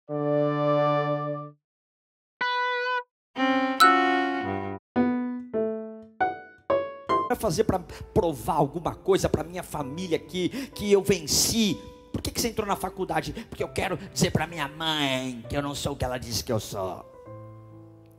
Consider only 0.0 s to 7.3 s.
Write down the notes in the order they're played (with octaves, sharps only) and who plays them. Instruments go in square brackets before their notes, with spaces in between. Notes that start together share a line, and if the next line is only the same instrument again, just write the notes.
[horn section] D3 D5
[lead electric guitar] B4
[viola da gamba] C4 C#4
[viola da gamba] C#4 F4 F#4 [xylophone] E6 F#6
[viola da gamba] G2
[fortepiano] B3
A3
F#5
C#5
C6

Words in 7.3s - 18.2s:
é fazer para provar alguma coisa para minha família que, que eu venci. Por que, que você entrou na faculdade? Porque eu quero dizer para minha mãe que eu não sou o que ela disse que eu sou.